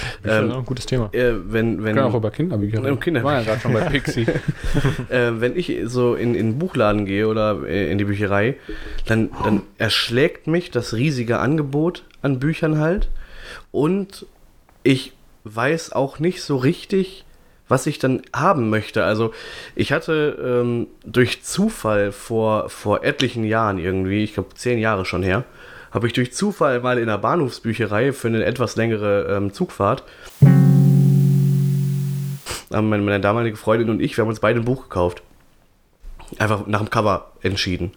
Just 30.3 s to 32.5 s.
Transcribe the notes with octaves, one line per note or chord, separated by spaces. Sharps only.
C#3 F3 F#3 C4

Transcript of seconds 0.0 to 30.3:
Bücher Ähm, ein gutes Thema. äh, wenn, Wir wenn, können auch über Kinderbücher Ja, Kinderbücher. Wir waren ja gerade schon bei Pixie. äh, wenn ich so in, in den Buchladen gehe oder äh, in die Bücherei, dann, dann erschlägt mich das riesige Angebot an Büchern halt. Und ich weiß auch nicht so richtig, was ich dann haben möchte. Also ich hatte ähm, durch Zufall vor, vor etlichen Jahren irgendwie, ich glaube zehn Jahre schon her, habe ich durch Zufall mal in einer Bahnhofsbücherei für eine etwas längere ähm, Zugfahrt,